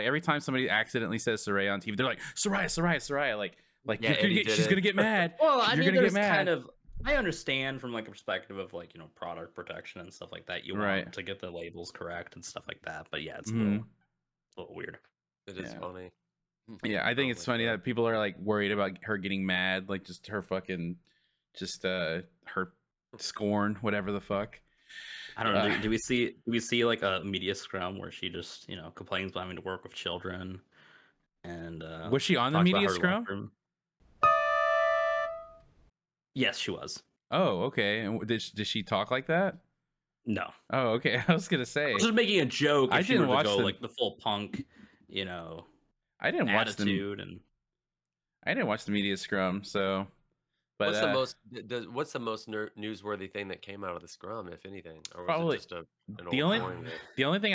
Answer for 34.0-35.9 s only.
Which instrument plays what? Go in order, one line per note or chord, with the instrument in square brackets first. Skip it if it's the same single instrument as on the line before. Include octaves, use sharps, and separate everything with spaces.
[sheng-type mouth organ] D5 [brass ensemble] E5 [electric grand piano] D#6